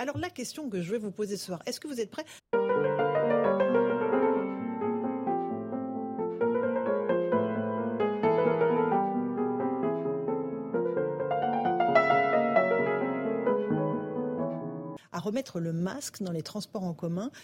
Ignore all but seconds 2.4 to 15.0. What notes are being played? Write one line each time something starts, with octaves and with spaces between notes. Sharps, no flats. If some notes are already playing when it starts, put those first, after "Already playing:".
G3 A#4
B4
D3
C5
D3 F5
D#5
A#3
D5
G3 C#5
C5
B2
A#4
B2 A#4
A4
C4 G#4
A4
G3
A#2
A#2 G#4
C4
F3 G4
A2
C4
A3
F3 A4
A#2 A#4
B4
A#2 C5
C5
G#3 C#5
F3 C5
A2 B4
A2
A#3
G#3 G#4
E3 A4
B4
E3 A#4
A#4
B3
A4
G3 G4
B2
B2 G#4
C4 G4
E3 G#4
C#3 G#4
C4 A4
A3
F3 A#4
B4
D3 C5
D3 C5
F5
A#3 F#5
G5
F3 F#5
F5
C#3
E5
C#3 F5
A#3 D#5
F#3 E5
A#4
C#3
G#4
C4
A3
G#3 B4
D#3
C#5
D#3
B3
E3 C#5
C#3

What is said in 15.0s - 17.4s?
à remettre le masque dans les transports en commun?